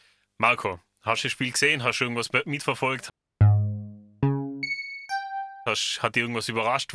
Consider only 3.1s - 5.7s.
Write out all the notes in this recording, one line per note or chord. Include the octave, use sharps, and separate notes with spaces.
G#2
C#3
C#7
G5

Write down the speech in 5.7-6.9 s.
Hast, hat dich irgendwas überrascht?